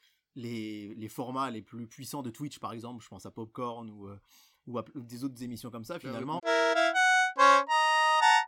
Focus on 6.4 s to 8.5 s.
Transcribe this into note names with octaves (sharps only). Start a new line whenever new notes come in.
E4 A#4
E4 F5
F#5
C#4 C5 C#5
D#5 A#5
F#5 A5 A#5